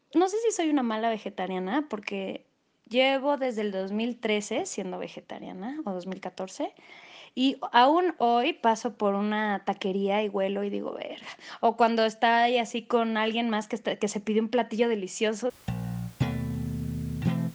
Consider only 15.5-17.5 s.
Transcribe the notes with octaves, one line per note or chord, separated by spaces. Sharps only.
A#1
D#2 B2 A3
B2 E3 A3 C4